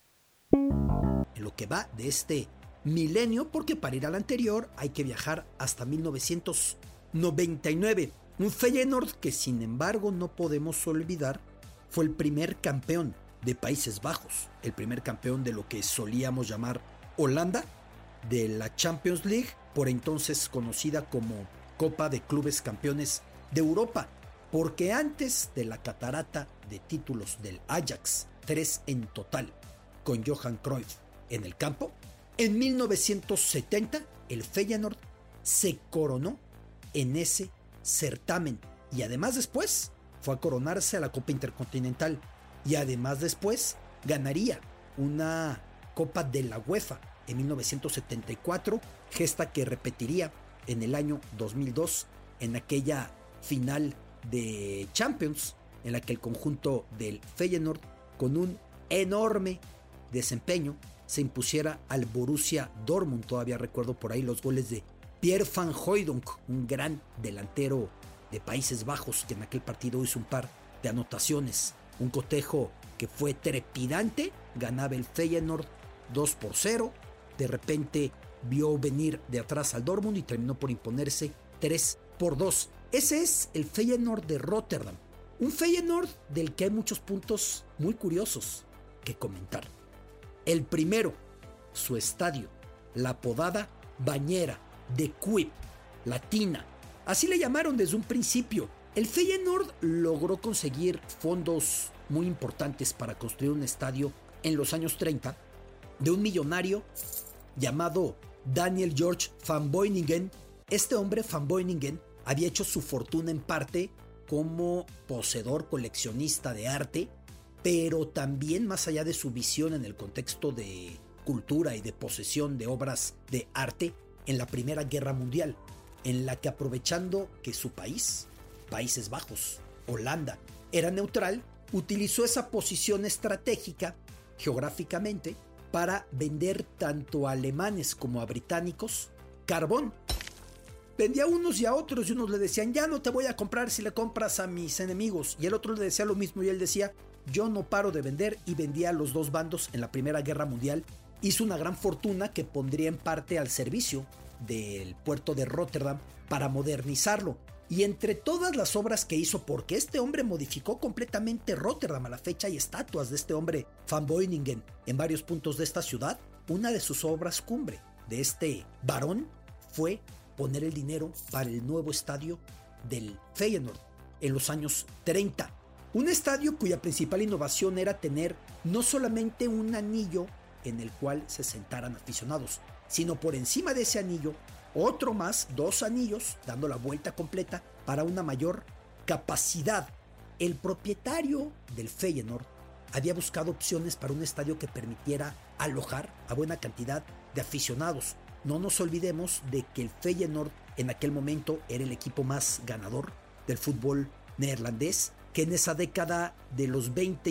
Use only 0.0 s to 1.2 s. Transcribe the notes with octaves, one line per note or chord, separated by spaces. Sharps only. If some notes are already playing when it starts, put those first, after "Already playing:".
C#4
C#2
F#1
C2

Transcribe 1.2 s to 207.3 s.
en lo que va de este milenio, porque para ir al anterior hay que viajar hasta 1999. Un Feyenoord que sin embargo no podemos olvidar fue el primer campeón de Países Bajos, el primer campeón de lo que solíamos llamar Holanda de la Champions League, por entonces conocida como Copa de Clubes Campeones de Europa, porque antes de la catarata de títulos del Ajax, tres en total, con Johan Cruyff en el campo, en 1970 el Feyenoord se coronó en ese certamen y además después fue a coronarse a la Copa Intercontinental y además después ganaría una Copa de la UEFA en 1974, gesta que repetiría en el año 2002 en aquella final de Champions en la que el conjunto del Feyenoord con un enorme desempeño se impusiera al Borussia Dortmund. Todavía recuerdo por ahí los goles de Pierre van Hooydonk, un gran delantero de Países Bajos que en aquel partido hizo un par de anotaciones. Un cotejo que fue trepidante, ganaba el Feyenoord 2 por 0. De repente vio venir de atrás al Dortmund y terminó por imponerse 3 por 2. Ese es el Feyenoord de Rotterdam. Un Feyenoord del que hay muchos puntos muy curiosos que comentar. El primero, su estadio, la apodada Bañera de Kuip, latina. Así le llamaron desde un principio. El Feyenoord logró conseguir fondos muy importantes para construir un estadio en los años 30 de un millonario llamado Daniel George van Boeningen. Este hombre, van Boeningen, había hecho su fortuna en parte como poseedor coleccionista de arte, pero también más allá de su visión en el contexto de cultura y de posesión de obras de arte en la Primera Guerra Mundial, en la que aprovechando que su país, Países Bajos, Holanda, era neutral, utilizó esa posición estratégica geográficamente para vender tanto a alemanes como a británicos carbón. Vendía a unos y a otros y unos le decían, ya no te voy a comprar si le compras a mis enemigos. Y el otro le decía lo mismo y él decía, yo no paro de vender y vendía a los dos bandos en la Primera Guerra Mundial. Hizo una gran fortuna que pondría en parte al servicio del puerto de Rotterdam para modernizarlo y entre todas las obras que hizo, porque este hombre modificó completamente Rotterdam a la fecha hay estatuas de este hombre, Van Boeningen, en varios puntos de esta ciudad, una de sus obras cumbre de este varón fue poner el dinero para el nuevo estadio del Feyenoord en los años 30. Un estadio cuya principal innovación era tener no solamente un anillo en el cual se sentaran aficionados, sino por encima de ese anillo otro más, dos anillos, dando la vuelta completa para una mayor capacidad. El propietario del Feyenoord había buscado opciones para un estadio que permitiera alojar a buena cantidad de aficionados. No nos olvidemos de que el Feyenoord en aquel momento era el equipo más ganador del fútbol neerlandés, que en esa década de los 20